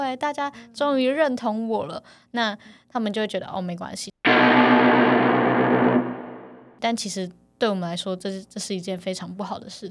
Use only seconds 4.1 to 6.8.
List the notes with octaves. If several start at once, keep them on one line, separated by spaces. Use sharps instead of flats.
C2 B2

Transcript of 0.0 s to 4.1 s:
诶，大家终于认同我了，那他们就会觉得哦，没关系。